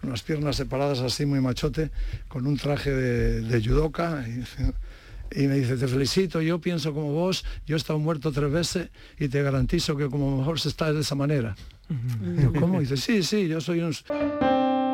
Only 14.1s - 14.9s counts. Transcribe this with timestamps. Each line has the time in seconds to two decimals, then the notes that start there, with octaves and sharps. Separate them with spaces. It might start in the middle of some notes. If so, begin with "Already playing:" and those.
Already playing: D4
14.20 D4
14.41 C4